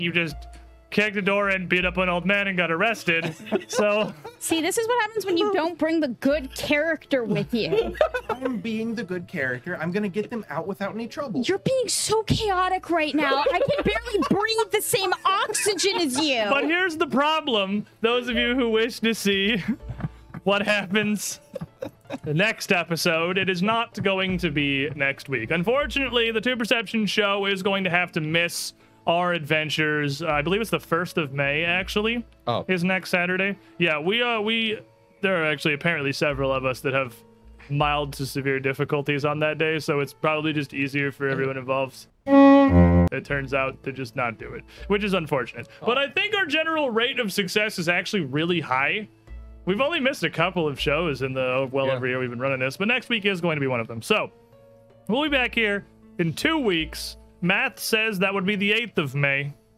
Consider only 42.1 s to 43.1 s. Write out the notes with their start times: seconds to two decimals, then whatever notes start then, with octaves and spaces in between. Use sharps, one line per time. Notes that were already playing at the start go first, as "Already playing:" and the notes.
42.29 C#4
42.72 F2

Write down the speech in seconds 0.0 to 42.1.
You just kicked the door in, beat up an old man, and got arrested. So See, this is what happens when you don't bring the good character with you. I'm being the good character. I'm gonna get them out without any trouble. You're being so chaotic right now. I can barely breathe the same oxygen as you. But here's the problem. Those of you who wish to see what happens the next episode, it is not going to be next week. Unfortunately, the Two Perception show is going to have to miss our adventures. I believe it's the 1st of May, actually. Oh. Is next Saturday. Yeah, we, uh, we, there are actually apparently several of us that have mild to severe difficulties on that day, so it's probably just easier for everyone involved,